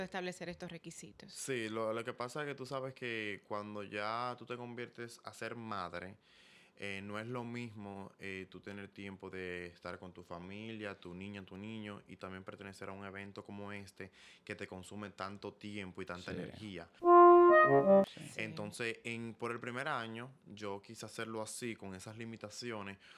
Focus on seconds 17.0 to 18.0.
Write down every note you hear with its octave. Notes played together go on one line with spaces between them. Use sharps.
F4
D#5
C#3
G3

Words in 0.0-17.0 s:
de establecer estos requisitos. Sí, lo, lo que pasa es que tú sabes que cuando ya tú te conviertes a ser madre, eh, no es lo mismo eh, tú tener tiempo de estar con tu familia, tu niña, tu niño y también pertenecer a un evento como este que te consume tanto tiempo y tanta Sí, energía.